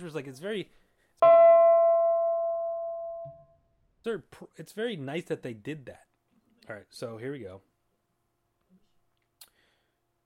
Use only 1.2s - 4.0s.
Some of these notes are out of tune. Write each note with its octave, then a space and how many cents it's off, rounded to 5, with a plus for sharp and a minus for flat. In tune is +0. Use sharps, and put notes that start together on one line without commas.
E5 +30 C6 +0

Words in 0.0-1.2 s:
where it's like it's very, it's